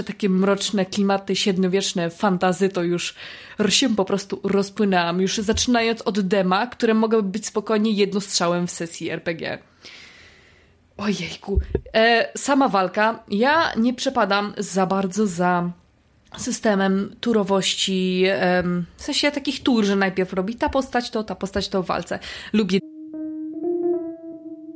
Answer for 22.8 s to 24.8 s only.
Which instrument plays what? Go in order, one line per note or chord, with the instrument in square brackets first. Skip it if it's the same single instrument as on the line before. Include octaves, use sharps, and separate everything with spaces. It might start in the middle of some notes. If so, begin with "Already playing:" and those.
Already playing: [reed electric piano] D#4
D#4
E4
F4
E4
F4
E4
D#4